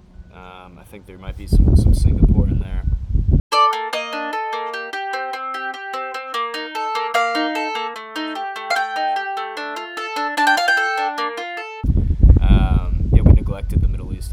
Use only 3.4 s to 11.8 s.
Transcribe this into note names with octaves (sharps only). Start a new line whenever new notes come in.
A4 D5
A#3
A#3 D#5
D4
A4
A#3
G4
G4
C4
C4
G4
G4
C4
C4
A#3
D#4
A4
A#3
A#3 F5
D#4
A4
A#3
A3
D#4
G4
A3
F5
A3 G5
D#4
G4
A3
D4
F4
A4
D4
D4 A5
G5
F4 F5
G5
A4
D4
A#3
F4
A4